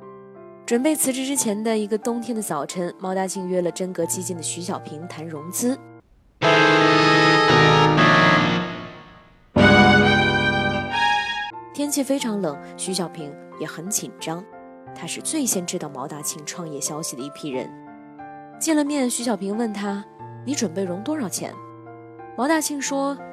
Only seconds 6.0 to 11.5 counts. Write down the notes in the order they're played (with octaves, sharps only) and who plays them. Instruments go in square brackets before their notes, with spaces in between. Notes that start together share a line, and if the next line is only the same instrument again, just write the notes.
[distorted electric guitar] D#3 E3 [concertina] G#4 A4 [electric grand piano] B4 E5 G6 [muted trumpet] C5
[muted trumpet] D#5
[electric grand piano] G#1 B2 D#3 [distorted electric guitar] B4 A#5
[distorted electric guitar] F3 A#3 [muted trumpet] D4 [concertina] C#5 D#5 E5
[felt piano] G1 C#2 G2 [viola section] G3 G#3 F#5
[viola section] G5
G#5 A#5